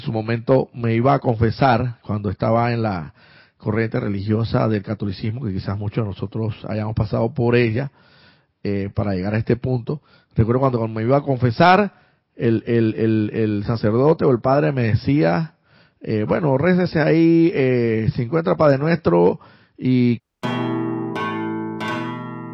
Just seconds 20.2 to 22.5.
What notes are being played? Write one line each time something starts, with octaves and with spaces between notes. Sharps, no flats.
B2 E3 A3 E4 G4
A2
A2
B2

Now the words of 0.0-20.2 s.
su momento me iba a confesar cuando estaba en la corriente religiosa del catolicismo, que quizás muchos de nosotros hayamos pasado por ella eh, para llegar a este punto. Recuerdo cuando, cuando me iba a confesar, el, el, el, el sacerdote o el padre me decía, eh, bueno, récese ahí eh, 50 Padre Nuestro y,